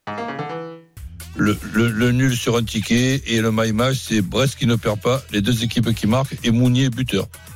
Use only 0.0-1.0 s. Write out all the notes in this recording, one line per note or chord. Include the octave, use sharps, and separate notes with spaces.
G#2
A#3
C#3
D3
E3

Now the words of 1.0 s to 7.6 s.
le, nul sur un ticket et le my match, c'est Brest qui ne perd pas, les deux équipes qui marquent et Mounier buteur.